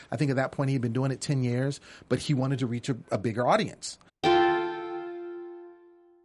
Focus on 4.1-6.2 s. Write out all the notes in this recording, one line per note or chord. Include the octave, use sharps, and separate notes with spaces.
F4 A4 G5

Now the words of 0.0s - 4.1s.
I think at that point he had been doing it ten years, but he wanted to reach a, a bigger audience.